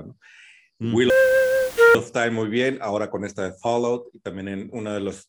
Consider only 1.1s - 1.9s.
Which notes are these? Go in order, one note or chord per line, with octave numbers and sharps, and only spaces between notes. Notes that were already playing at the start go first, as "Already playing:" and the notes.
Already playing: C5
A#4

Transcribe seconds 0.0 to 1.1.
¿no? Wheel